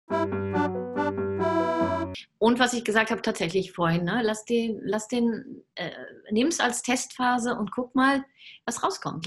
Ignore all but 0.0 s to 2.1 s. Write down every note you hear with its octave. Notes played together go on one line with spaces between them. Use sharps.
G2 E4
G2
F#3 D4
B3
G2 D4
G2
F#3 E4
B3
F#2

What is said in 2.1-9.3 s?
Und was ich gesagt habe tatsächlich vorhin, ne, lass den, lass den, äh, nimm es als Testphase und guck mal, was rauskommt.